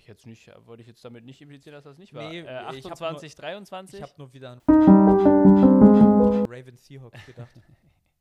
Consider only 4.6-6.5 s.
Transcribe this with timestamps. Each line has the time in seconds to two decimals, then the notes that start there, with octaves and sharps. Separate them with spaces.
4.68 D#4
4.87 G3
5.07 G4
5.25 D4
5.45 G3
5.63 C4
5.81 G#3
6.01 G#3
6.20 B4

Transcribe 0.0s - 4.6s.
ich jetzt nicht, wollte ich jetzt damit nicht implizieren, dass das nicht war. Nee, äh, ich hab 28, Ich 23. habe nur wieder an